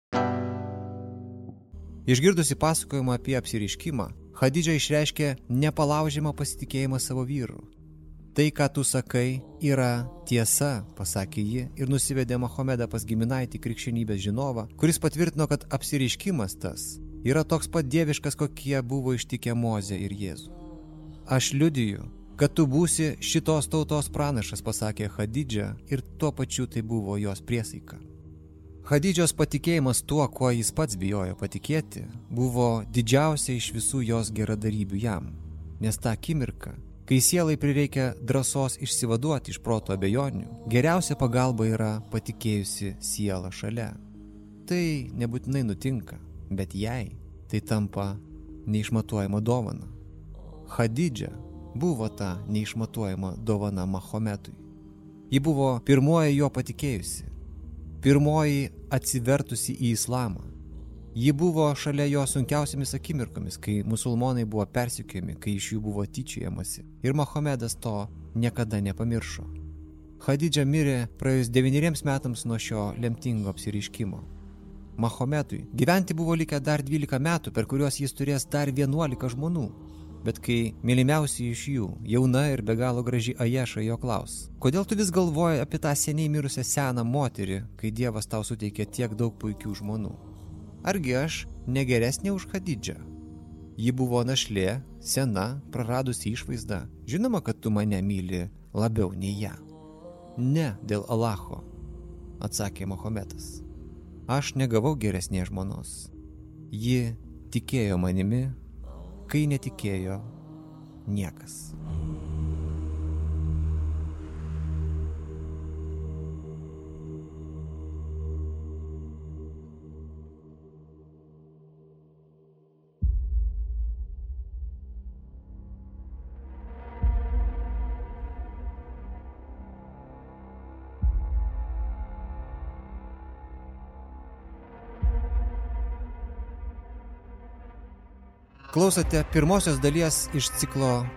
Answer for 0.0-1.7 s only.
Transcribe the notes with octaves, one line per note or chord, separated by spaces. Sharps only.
G2 B2 B3 D4 E5 G5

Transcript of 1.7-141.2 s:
Išgirdusi pasakojimą apie apsiriškimą, Hadidža išreiškė nepalaužiamą pasitikėjimą savo vyru. Tai, ką tu sakai, yra tiesa, pasakė ji ir nusivedė Mahomedą pas giminaitį krikščionybės žinovą, kuris patvirtino, kad apsiriškimas tas yra toks pat dieviškas, kokie buvo ištikę Mozė ir Jėzų. Aš liudiju, kad tu būsi šitos tautos pranašas, pasakė Hadidžia ir tuo pačiu tai buvo jos priesaika. Hadidžios patikėjimas tuo, kuo jis pats bijojo patikėti, buvo didžiausia iš visų jos geradarybių jam, nes tą akimirką, kai sielai prireikia drąsos išsivaduoti iš proto abejonių, geriausia pagalba yra patikėjusi siela šalia. Tai nebūtinai nutinka, bet jai tai tampa neišmatuojama dovana. Hadidžia buvo ta neišmatuojama dovana Mahometui. Ji buvo pirmoji jo patikėjusi, pirmoji atsivertusi į islamą. Ji buvo šalia jo sunkiausiamis akimirkomis, kai musulmonai buvo persikiami, kai iš jų buvo tyčiojamasi. Ir Mahomedas to niekada nepamiršo. Hadidža mirė praėjus devyneriems metams nuo šio lemtingo apsiriškimo. Mahometui gyventi buvo likę dar 12 metų, per kuriuos jis turės dar 11 žmonų. Bet kai mylimiausi iš jų, jauna ir be galo graži Aješa jo klaus, kodėl tu vis galvoji apie tą seniai mirusią seną moterį, kai Dievas tau suteikė tiek daug puikių žmonų? Argi aš negeresnė už Hadidžą? Ji buvo našlė, sena, praradusi išvaizdą. Žinoma, kad tu mane myli labiau nei ją. Ne dėl Alacho, atsakė Mohametas. Aš negavau geresnės žmonos. Ji tikėjo manimi kai netikėjo niekas. Klausote pirmosios dalies iš ciklo